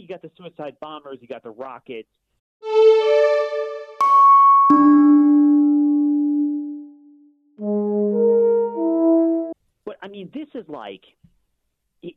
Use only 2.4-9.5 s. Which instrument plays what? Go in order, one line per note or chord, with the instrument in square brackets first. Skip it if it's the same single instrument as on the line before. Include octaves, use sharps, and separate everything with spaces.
[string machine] A4
D5
[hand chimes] C#6
D4
[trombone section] G#3
A#4
E4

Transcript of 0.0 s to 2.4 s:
you got the suicide bombers, you got the rockets,